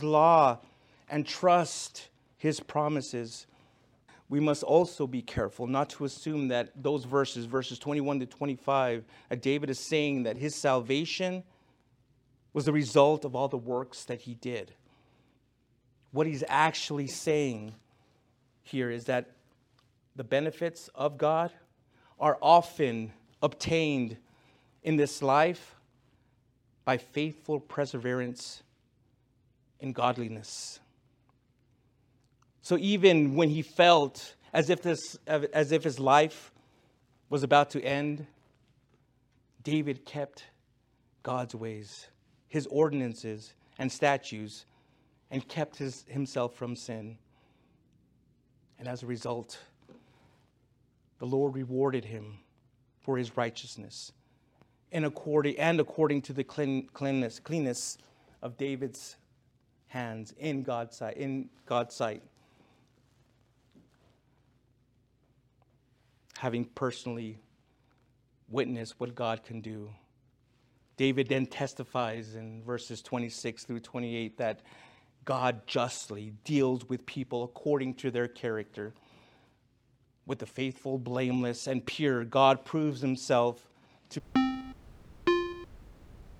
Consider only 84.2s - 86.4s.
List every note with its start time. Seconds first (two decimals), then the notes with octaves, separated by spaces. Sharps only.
84.36 C4
85.27 F4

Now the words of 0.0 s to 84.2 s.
law, and trust his promises. We must also be careful not to assume that those verses, verses 21 to 25, that David is saying that his salvation was the result of all the works that he did. What he's actually saying here is that the benefits of God are often obtained in this life by faithful perseverance in godliness. So even when he felt as if, this, as if his life was about to end, David kept God's ways, his ordinances and statutes, and kept his, himself from sin. And as a result, the Lord rewarded him for his righteousness and according, and according to the clean, cleanness, cleanness of David's hands in God's sight. In God's sight. Having personally witnessed what God can do. David then testifies in verses 26 through 28 that God justly deals with people according to their character. With the faithful, blameless, and pure, God proves himself to